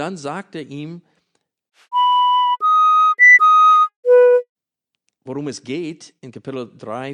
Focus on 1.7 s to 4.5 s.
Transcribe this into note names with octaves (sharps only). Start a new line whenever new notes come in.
B5
D#6
B6
D#6
B4